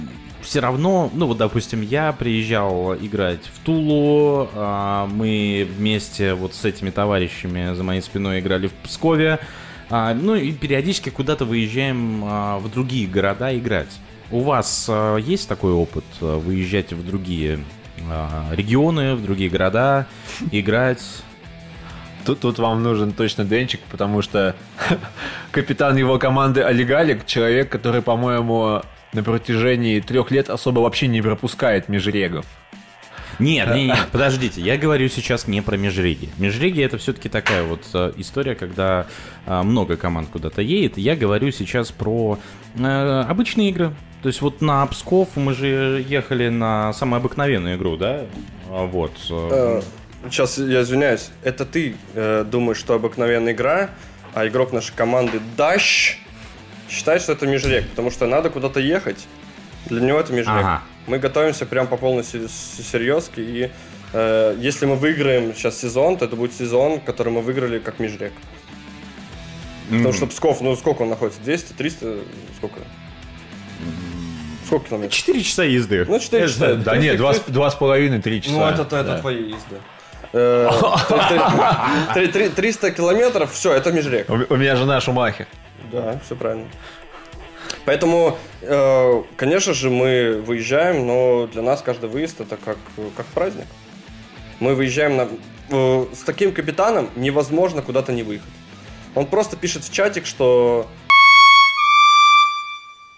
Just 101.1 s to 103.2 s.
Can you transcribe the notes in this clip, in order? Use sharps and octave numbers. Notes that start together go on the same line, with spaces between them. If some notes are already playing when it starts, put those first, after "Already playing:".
Already playing: C#6
D6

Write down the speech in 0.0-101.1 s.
все равно, ну вот, допустим, я приезжал играть в Тулу, а, мы вместе вот с этими товарищами за моей спиной играли в Пскове. А, ну и периодически куда-то выезжаем а, в другие города играть. У вас а, есть такой опыт а, выезжать в другие а, регионы, в другие города, играть? Тут, тут вам нужен точно Денчик, потому что капитан его команды Олегалик, человек, который, по-моему, на протяжении трех лет особо вообще не пропускает межрегов. Нет, нет, нет, подождите, я говорю сейчас не про межреги. Межреги это все-таки такая вот э, история, когда э, много команд куда-то едет. Я говорю сейчас про э, обычные игры. То есть вот на Псков мы же ехали на самую обыкновенную игру, да? А вот. Сейчас я извиняюсь, это ты э, думаешь, что обыкновенная игра, а игрок нашей команды Даш считает, что это межрек, потому что надо куда-то ехать. Для него это межрек. Ага. Мы готовимся прям по полной серьезке. И э, если мы выиграем сейчас сезон, то это будет сезон, который мы выиграли как межрек. Mm-hmm. Потому что Псков, ну сколько он находится? 200, 300, сколько? Сколько километров? 4 часа езды. Ну, 4 часа. Да нет, 2,5-3 часа. Ну, это, это да. твои езды. 300 э, километров, все, это межрек. У меня жена Шумахер. Да, все правильно. Поэтому, э, конечно же, мы выезжаем, но для нас каждый выезд это как, как праздник. Мы выезжаем на... Э, с таким капитаном невозможно куда-то не выехать. Он просто пишет в чатик, что